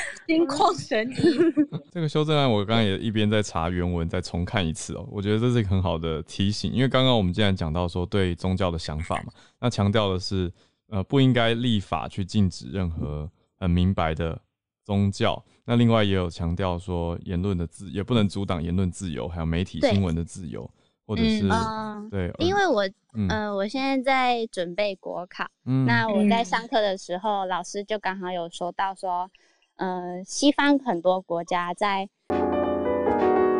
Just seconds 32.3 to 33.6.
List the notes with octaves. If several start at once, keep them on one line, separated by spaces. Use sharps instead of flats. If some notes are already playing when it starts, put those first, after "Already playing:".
Already playing: F2 F3 G#3 D4 F#4
G#4
D5
D5
B4
G#3 B3 D#4 G#4 A#4 D5
F#4
F#4